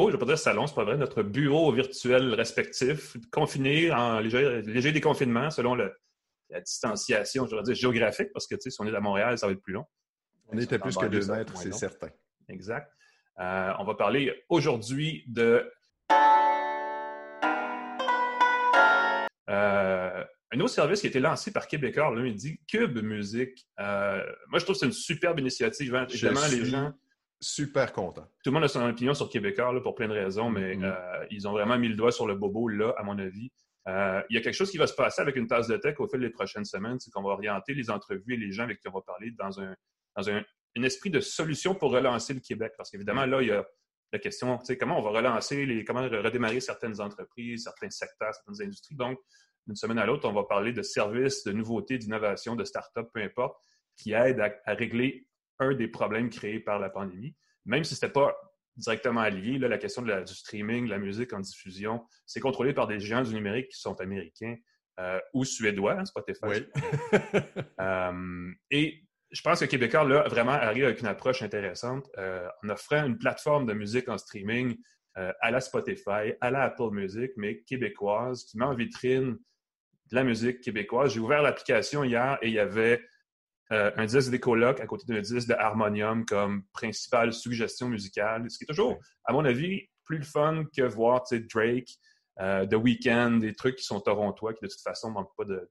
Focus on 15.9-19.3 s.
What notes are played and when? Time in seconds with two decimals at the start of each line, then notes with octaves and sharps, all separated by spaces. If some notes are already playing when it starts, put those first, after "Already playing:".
16.10 D3 F#3 A3 A4
17.42 D#3 G#3 B3
17.99 C5
18.08 B4
18.41 B4
18.73 C#3 F#3 A3 A#4